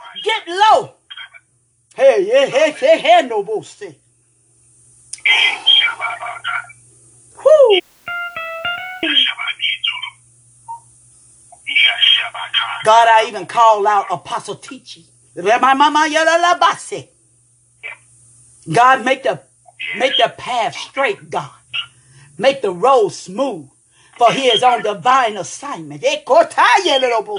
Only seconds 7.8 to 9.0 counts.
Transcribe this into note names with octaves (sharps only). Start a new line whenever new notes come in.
F5
E5
F5
F#5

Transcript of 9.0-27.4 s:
God, I even call out Apostle Teaching. God, make the make the path straight, God. Make the road smooth. For he is on divine assignment.